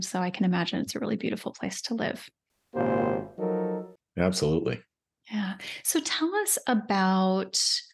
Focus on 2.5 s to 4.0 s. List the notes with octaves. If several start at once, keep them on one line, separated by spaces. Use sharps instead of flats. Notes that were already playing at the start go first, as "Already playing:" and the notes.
G#1 A#2 C#3 A#3 G4 C5
F3 F#3 D#4 A4 A#4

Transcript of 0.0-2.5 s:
So I can imagine it's a really beautiful place to live.